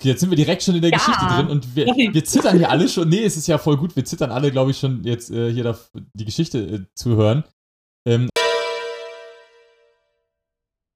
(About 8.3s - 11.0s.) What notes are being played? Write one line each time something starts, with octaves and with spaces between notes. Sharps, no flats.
A#4 D5 E5 B5 G6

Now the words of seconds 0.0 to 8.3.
jetzt sind wir direkt schon in der ja. Geschichte drin und wir, wir zittern hier alle schon. Nee, es ist ja voll gut. Wir zittern alle, glaube ich, schon jetzt äh, hier da, die Geschichte äh, zu hören. Ähm,